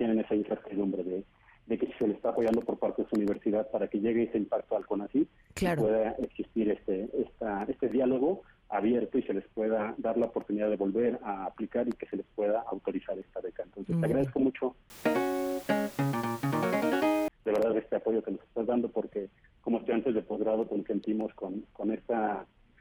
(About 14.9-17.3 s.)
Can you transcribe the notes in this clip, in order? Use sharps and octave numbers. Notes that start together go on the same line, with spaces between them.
A#3 D#4
C#4 F#4
G#3 C#4
C#3
A#2
A#2
C#3
A#2 D#3
F#3 A#3
G#3 C#4
A#3 D#4
C#4 F#4
D#4 G#4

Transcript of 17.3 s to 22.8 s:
de verdad este apoyo que nos estás dando porque como estudiantes de posgrado pues, sentimos con, con esta